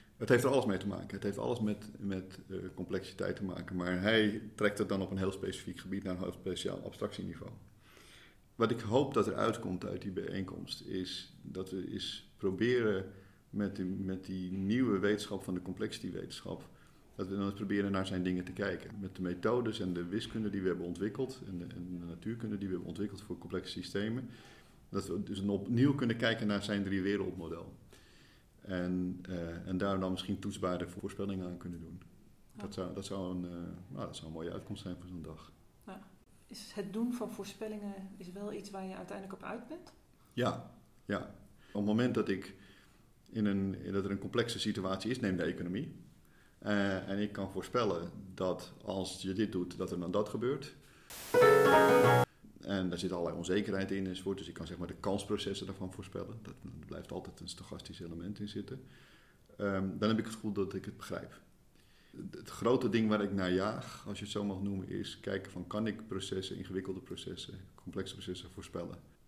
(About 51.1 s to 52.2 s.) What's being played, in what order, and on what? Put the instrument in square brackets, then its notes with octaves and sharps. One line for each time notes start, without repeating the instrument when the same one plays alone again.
[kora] B4
C#3 F#3 A4
C#4
C#3 F#3 D#4
B3
B2 F#3 C#4